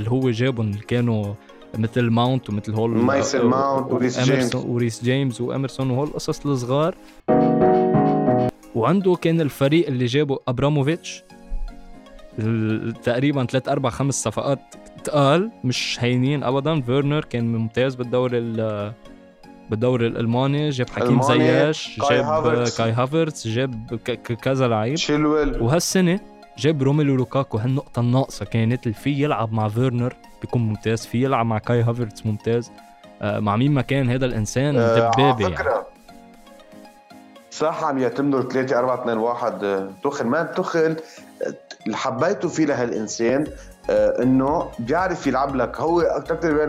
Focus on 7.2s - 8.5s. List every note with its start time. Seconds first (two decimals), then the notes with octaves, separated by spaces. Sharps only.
7.28 C#3 E3 A#3 D#4 F#4
7.61 F#3 A#3 D#4 F#4
7.94 D#3 G#3 C#4 F#4
8.27 B2 G#3 D#4 F#4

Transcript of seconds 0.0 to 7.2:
اللي هو جابهم اللي كانوا مثل ماونت ومثل هول مايسن ماونت وريس جيمس. وريس جيمس وأميرسون وهول القصص الصغار.